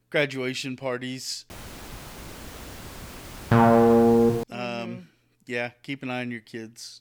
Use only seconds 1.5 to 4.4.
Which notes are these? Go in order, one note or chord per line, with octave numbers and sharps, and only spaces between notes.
A#2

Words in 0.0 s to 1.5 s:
graduation parties.